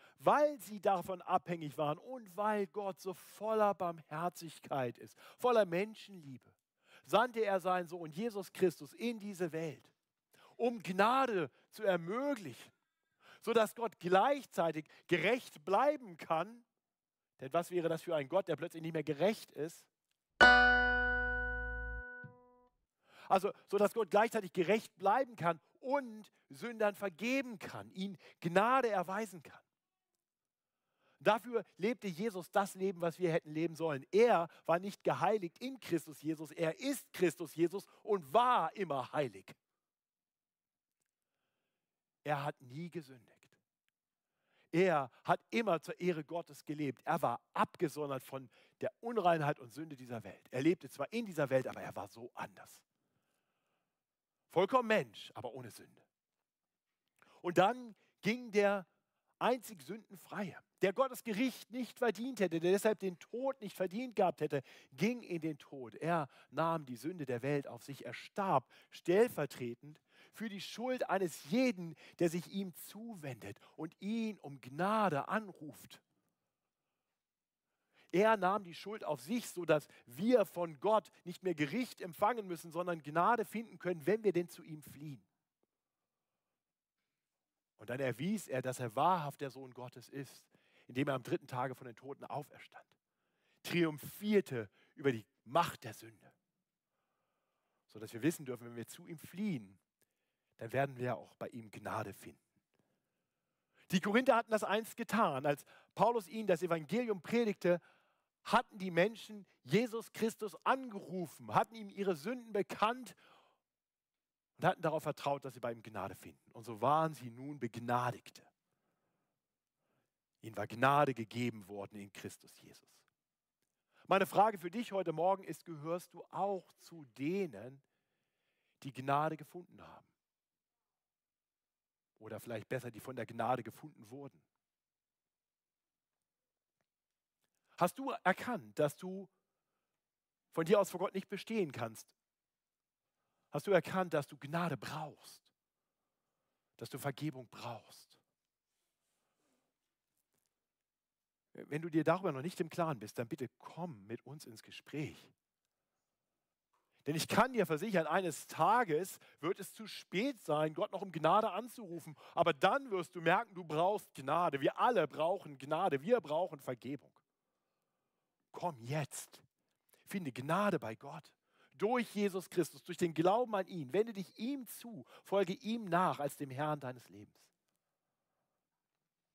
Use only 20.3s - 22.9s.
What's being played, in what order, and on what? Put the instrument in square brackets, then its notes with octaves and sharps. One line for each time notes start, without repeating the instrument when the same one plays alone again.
[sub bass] A1 [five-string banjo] B3 D5 [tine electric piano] F#6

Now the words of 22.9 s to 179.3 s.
Also, sodass Gott gleichzeitig gerecht bleiben kann und Sündern vergeben kann, ihnen Gnade erweisen kann. Dafür lebte Jesus das Leben, was wir hätten leben sollen. Er war nicht geheiligt in Christus Jesus, er ist Christus Jesus und war immer heilig. Er hat nie gesündigt. Er hat immer zur Ehre Gottes gelebt. Er war abgesondert von der Unreinheit und Sünde dieser Welt. Er lebte zwar in dieser Welt, aber er war so anders. Vollkommen Mensch, aber ohne Sünde. Und dann ging der einzig Sündenfreie, der Gottes Gericht nicht verdient hätte, der deshalb den Tod nicht verdient gehabt hätte, ging in den Tod. Er nahm die Sünde der Welt auf sich, er starb stellvertretend für die Schuld eines jeden, der sich ihm zuwendet und ihn um Gnade anruft. Er nahm die Schuld auf sich, sodass wir von Gott nicht mehr Gericht empfangen müssen, sondern Gnade finden können, wenn wir denn zu ihm fliehen. Und dann erwies er, dass er wahrhaft der Sohn Gottes ist, indem er am dritten Tage von den Toten auferstand. Triumphierte über die Macht der Sünde. Sodass wir wissen dürfen, wenn wir zu ihm fliehen, dann werden wir auch bei ihm Gnade finden. Die Korinther hatten das einst getan. Als Paulus ihnen das Evangelium predigte, hatten die Menschen Jesus Christus angerufen, hatten ihm ihre Sünden bekannt und hatten darauf vertraut, dass sie bei ihm Gnade finden. Und so waren sie nun Begnadigte. Ihnen war Gnade gegeben worden in Christus Jesus. Meine Frage für dich heute Morgen ist, gehörst du auch zu denen, die Gnade gefunden haben? Oder vielleicht besser, die von der Gnade gefunden wurden? Hast du erkannt, dass du von dir aus vor Gott nicht bestehen kannst? Hast du erkannt, dass du Gnade brauchst? Dass du Vergebung brauchst? Wenn du dir darüber noch nicht im Klaren bist, dann bitte komm mit uns ins Gespräch. Denn ich kann dir versichern, eines Tages wird es zu spät sein, Gott noch um Gnade anzurufen. Aber dann wirst du merken, du brauchst Gnade. Wir alle brauchen Gnade. Wir brauchen Vergebung. Komm jetzt. Finde Gnade bei Gott. Durch Jesus Christus, durch den Glauben an ihn. Wende dich ihm zu. Folge ihm nach als dem Herrn deines Lebens.